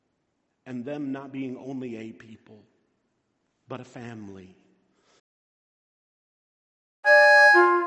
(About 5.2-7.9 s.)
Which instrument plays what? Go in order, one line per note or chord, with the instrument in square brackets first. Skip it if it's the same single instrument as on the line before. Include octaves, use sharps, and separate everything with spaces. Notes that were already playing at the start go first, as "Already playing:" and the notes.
[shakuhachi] D5 [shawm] G#5
[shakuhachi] F4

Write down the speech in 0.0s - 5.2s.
and them not being only a people, but a family.